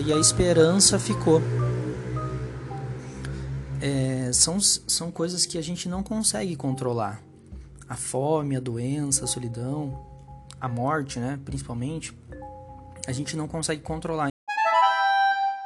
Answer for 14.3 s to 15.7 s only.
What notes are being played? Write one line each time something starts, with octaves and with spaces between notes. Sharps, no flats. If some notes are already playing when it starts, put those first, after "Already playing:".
G#5
A5
E5
B5
G5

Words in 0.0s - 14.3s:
e a esperança ficou. É, são, são coisas que a gente não consegue controlar. A fome, a doença, a solidão, a morte, né, principalmente, a gente não consegue controlar.